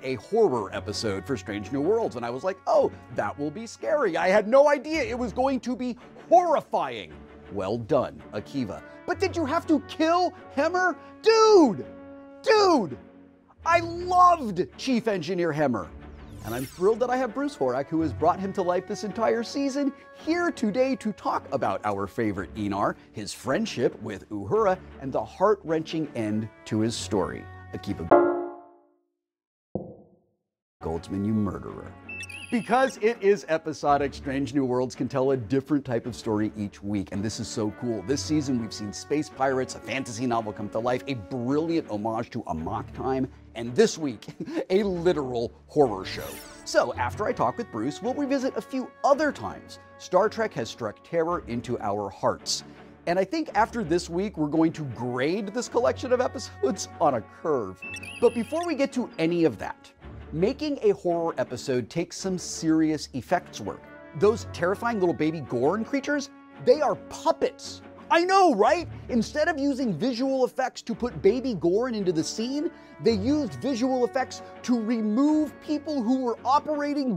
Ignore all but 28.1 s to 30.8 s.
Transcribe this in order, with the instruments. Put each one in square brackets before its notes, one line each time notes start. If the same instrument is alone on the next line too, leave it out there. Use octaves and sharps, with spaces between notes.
[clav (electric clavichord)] D4 F4 G#4 C#5 E5 F5